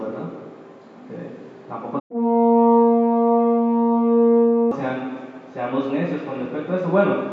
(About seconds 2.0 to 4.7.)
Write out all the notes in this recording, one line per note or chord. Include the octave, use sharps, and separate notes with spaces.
A#3